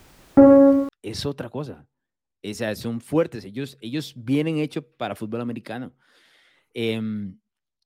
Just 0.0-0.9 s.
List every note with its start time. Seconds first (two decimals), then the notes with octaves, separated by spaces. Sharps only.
0.37 C#4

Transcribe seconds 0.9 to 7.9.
Es otra cosa. O sea, son fuertes. Ellos, ellos vienen hechos para fútbol americano. Em,